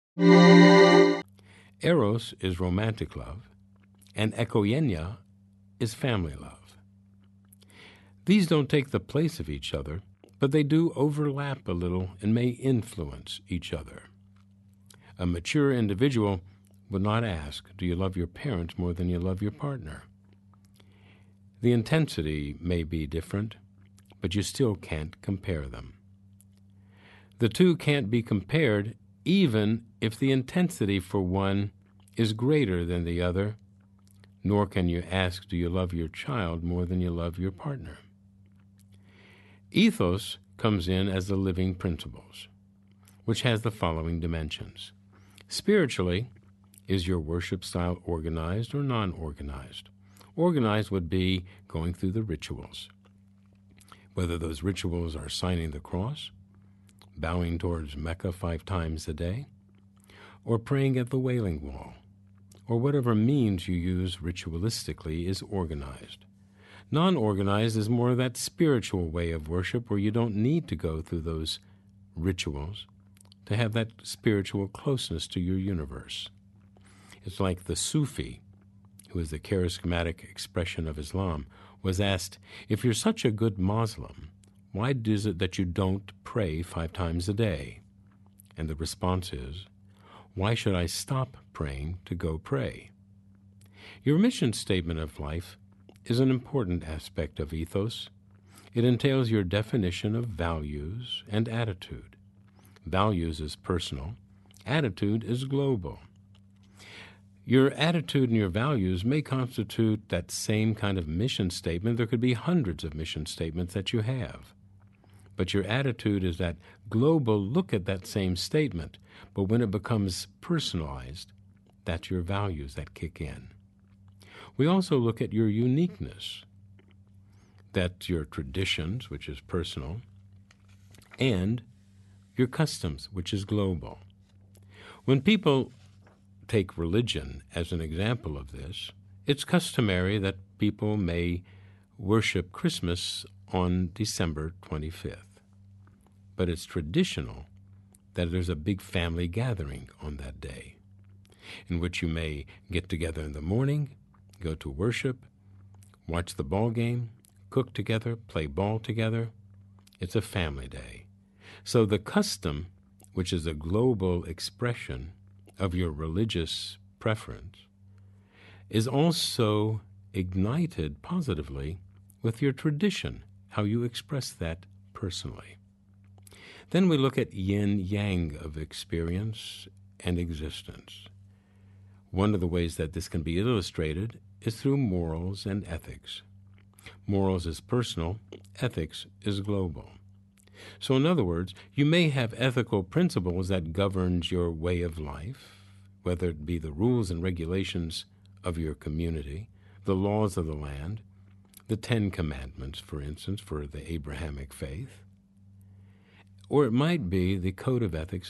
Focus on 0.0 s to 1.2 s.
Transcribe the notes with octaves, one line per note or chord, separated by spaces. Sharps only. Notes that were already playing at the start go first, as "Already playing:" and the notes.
F3 D4 G4 B5 A#6 C7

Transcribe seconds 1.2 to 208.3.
Eros is romantic love, and ekoinia is family love. These don't take the place of each other, but they do overlap a little and may influence each other. A mature individual would not ask, Do you love your parents more than you love your partner? The intensity may be different, but you still can't compare them. The two can't be compared even if the intensity for one is greater than the other, nor can you ask, Do you love your child more than you love your partner? Ethos comes in as the living principles, which has the following dimensions. Spiritually, is your worship style organized or non organized? Organized would be going through the rituals. Whether those rituals are signing the cross, bowing towards Mecca five times a day, or praying at the Wailing Wall, or whatever means you use ritualistically is organized. Non organized is more of that spiritual way of worship where you don't need to go through those rituals to have that spiritual closeness to your universe. It's like the Sufi, who is the charismatic expression of Islam, was asked, If you're such a good Muslim, why is it that you don't pray five times a day? And the response is, Why should I stop praying to go pray? Your mission statement of life is an important aspect of ethos. It entails your definition of values and attitude. Values is personal, attitude is global. Your attitude and your values may constitute that same kind of mission statement. There could be hundreds of mission statements that you have. But your attitude is that global look at that same statement. But when it becomes personalized, that's your values that kick in. We also look at your uniqueness. That's your traditions, which is personal, and your customs, which is global. When people take religion as an example of this, it's customary that people may worship Christmas on December 25th. But it's traditional that there's a big family gathering on that day, in which you may get together in the morning, go to worship, watch the ball game, cook together, play ball together. It's a family day. So the custom, which is a global expression of your religious preference, is also ignited positively with your tradition, how you express that personally. Then we look at yin yang of experience and existence. One of the ways that this can be illustrated is through morals and ethics. Morals is personal, ethics is global. So, in other words, you may have ethical principles that governs your way of life, whether it be the rules and regulations of your community, the laws of the land, the Ten Commandments, for instance, for the Abrahamic faith, or it might be the code of ethics